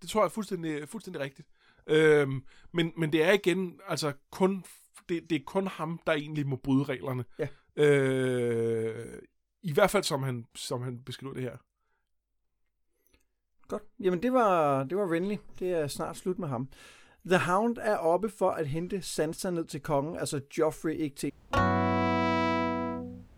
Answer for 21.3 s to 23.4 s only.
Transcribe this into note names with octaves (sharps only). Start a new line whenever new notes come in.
G2 F#3 B3 C#4 E4 F#4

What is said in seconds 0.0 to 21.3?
Det tror jeg er fuldstændig, fuldstændig rigtigt. Øhm, men, men det er igen altså kun det, det er kun ham, der egentlig må bryde reglerne. Ja. Øh, I hvert fald, som han, som han beskriver det her. Godt. Jamen, det var, det var Renly. Det er snart slut med ham. The Hound er oppe for at hente Sansa ned til kongen, altså Joffrey ikke til